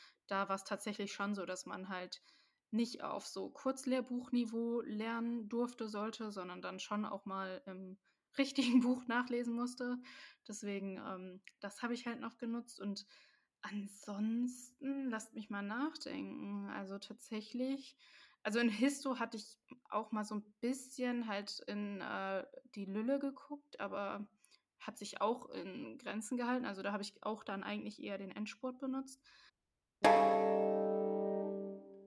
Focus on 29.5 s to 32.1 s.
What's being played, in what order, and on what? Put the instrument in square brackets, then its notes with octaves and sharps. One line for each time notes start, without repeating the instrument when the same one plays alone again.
[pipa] C#3 [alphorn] G3 [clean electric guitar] D#4 A4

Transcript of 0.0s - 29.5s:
da war es tatsächlich schon so, dass man halt nicht auf so Kurzlehrbuchniveau lernen durfte, sollte, sondern dann schon auch mal im richtigen Buch nachlesen musste. Deswegen, ähm, das habe ich halt noch genutzt. Und ansonsten, lasst mich mal nachdenken. Also tatsächlich, also in Histo hatte ich auch mal so ein bisschen halt in äh, die Lülle geguckt, aber hat sich auch in Grenzen gehalten. Also da habe ich auch dann eigentlich eher den Endspurt benutzt.